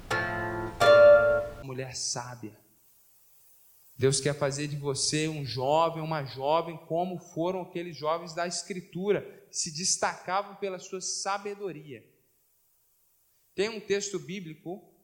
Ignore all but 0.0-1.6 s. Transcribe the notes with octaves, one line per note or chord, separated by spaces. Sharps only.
A2 F3
G3 A#3 D5 F5
A2